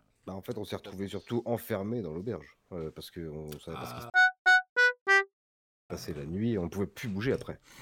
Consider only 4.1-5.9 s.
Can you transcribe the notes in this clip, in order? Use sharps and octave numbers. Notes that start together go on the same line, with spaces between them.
F#5
F#5
B4
G4